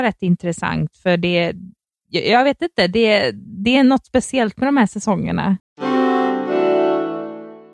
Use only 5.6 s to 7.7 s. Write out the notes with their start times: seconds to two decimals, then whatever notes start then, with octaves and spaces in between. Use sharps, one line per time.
5.80 D3 G3 C4 F#4
6.47 E3 A3 D4 F#4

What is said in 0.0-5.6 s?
rätt intressant för det, jag, vet inte, det, det är något speciellt med de här säsongerna.